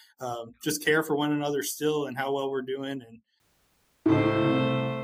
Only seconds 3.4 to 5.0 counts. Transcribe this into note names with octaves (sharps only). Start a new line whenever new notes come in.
C#2 A2 A3 C5
C2